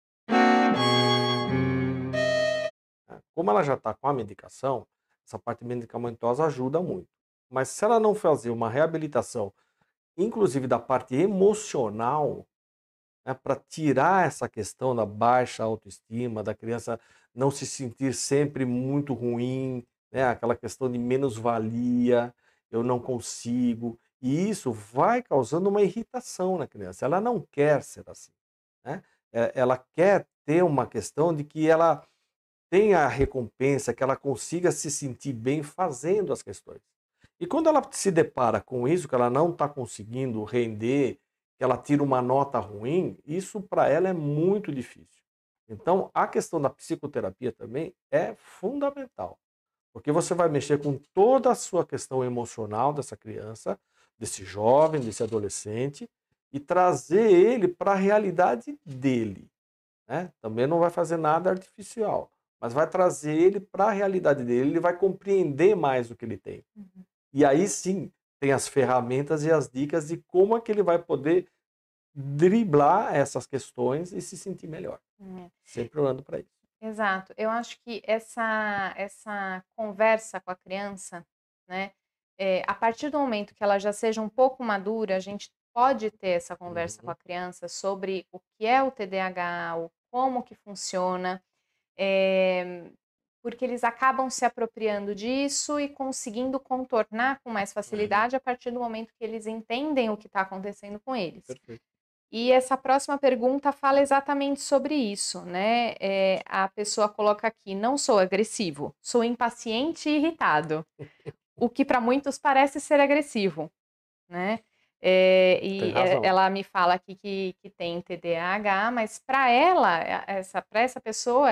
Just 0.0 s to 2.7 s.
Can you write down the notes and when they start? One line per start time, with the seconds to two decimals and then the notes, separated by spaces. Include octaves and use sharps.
0.30 A#3 C4 D4 F#4
0.75 B2 G#4 C#6
1.45 F#2 C3
2.14 D#5 E5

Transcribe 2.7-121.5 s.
Né? Como ela já está com a medicação, essa parte medicamentosa ajuda muito. Mas se ela não fazer uma reabilitação, inclusive da parte emocional, né, para tirar essa questão da baixa autoestima, da criança não se sentir sempre muito ruim, né, aquela questão de menos-valia, eu não consigo, e isso vai causando uma irritação na criança. Ela não quer ser assim. Né? É, ela quer ter uma questão de que ela tenha a recompensa, que ela consiga se sentir bem fazendo as questões. E quando ela se depara com isso, que ela não está conseguindo render, que ela tira uma nota ruim, isso para ela é muito difícil. Então, a questão da psicoterapia também é fundamental, porque você vai mexer com toda a sua questão emocional dessa criança, desse jovem, desse adolescente, e trazer ele para a realidade dele. Né? Também não vai fazer nada artificial, mas vai trazer ele para a realidade dele, ele vai compreender mais o que ele tem. Uhum. E aí sim tem as ferramentas e as dicas de como é que ele vai poder driblar essas questões e se sentir melhor. É. Sempre olhando para isso. Exato. Eu acho que essa, essa conversa com a criança, né, é, a partir do momento que ela já seja um pouco madura, a gente pode ter essa conversa uhum. com a criança sobre o que é o TDAH, o, como que funciona, é, porque eles acabam se apropriando disso e conseguindo contornar com mais uhum. facilidade a partir do momento que eles entendem o que está acontecendo com eles. Perfeito. E essa próxima pergunta fala exatamente sobre isso, né? É, a pessoa coloca aqui: não sou agressivo, sou impaciente e irritado, o que para muitos parece ser agressivo, né? É, e ela me fala aqui que, que tem TDAH, mas para ela, essa, para essa pessoa,